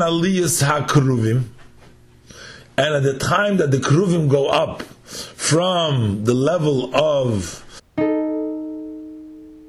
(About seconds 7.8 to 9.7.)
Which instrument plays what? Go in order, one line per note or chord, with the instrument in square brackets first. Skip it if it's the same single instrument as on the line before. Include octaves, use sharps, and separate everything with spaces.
[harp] D#4 A4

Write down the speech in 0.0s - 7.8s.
Aliyas HaKruvim. And at the time that the Kruvim go up from the level of,